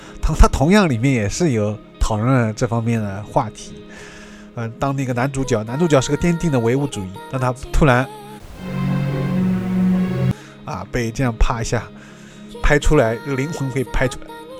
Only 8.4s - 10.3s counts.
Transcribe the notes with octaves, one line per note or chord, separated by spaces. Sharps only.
D#2 C#3 F#3 C5
A#2 F#3
F2 C3 F#3 C#5